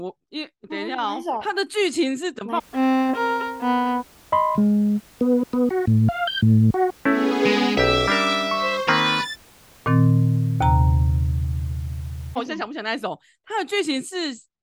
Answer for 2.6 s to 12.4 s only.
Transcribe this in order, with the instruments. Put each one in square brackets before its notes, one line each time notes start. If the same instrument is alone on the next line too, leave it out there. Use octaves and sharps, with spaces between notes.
[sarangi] C4
A#4
B3
[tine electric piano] D#5 B5 C6
G#3
[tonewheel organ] B3
B3
F#4
A2
F5
G6
A2
F#4
[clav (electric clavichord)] A3 E4 [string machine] B3 G#4 [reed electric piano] C#4
[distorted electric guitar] G#3
[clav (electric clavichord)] B1 G4 [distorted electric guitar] E5 [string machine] D6
[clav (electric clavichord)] G3 D4 A#4
[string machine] C5 [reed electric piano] C#6
[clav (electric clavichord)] D#3 A#3 C4 [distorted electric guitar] B4 [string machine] A6
[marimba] A#2 D#3 C4 A6
D#2 C3 A#5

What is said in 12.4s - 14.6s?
我现在想不起来那一首。他的剧情是